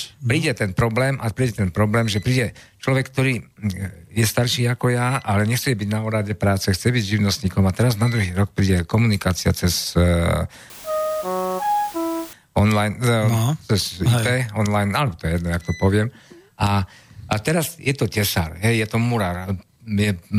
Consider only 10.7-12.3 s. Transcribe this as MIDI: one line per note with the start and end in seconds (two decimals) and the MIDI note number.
10.87 11.23 75
11.23 11.58 54
11.60 11.85 80
11.95 12.21 64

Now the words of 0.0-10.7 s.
príde ten problém a príde ten problém, že príde človek, ktorý je starší ako ja, ale nechce byť na úrade práce, chce byť živnostníkom a teraz na druhý rok príde komunikácia cez e,